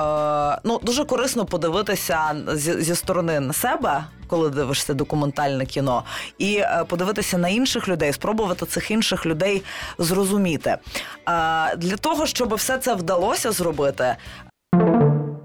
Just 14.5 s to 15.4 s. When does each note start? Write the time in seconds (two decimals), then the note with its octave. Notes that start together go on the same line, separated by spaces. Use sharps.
14.73 F3
14.80 A3
14.87 E3
14.94 A#3
15.01 D3